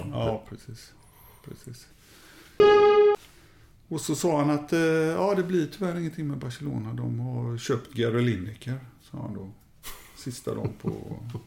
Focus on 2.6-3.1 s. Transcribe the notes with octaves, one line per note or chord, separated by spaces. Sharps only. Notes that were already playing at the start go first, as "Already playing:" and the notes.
Already playing: G#4